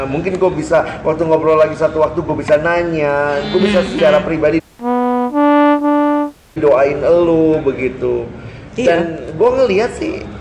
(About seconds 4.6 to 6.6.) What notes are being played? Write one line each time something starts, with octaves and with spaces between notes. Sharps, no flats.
B3
D4
D4